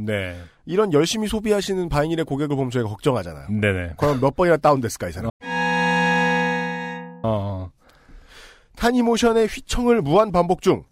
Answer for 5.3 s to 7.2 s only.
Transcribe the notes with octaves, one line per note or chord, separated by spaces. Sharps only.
F3 B3 G#5 A#5 A#6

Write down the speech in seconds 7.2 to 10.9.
어. 타니모션의 휘청을 무한 반복 중.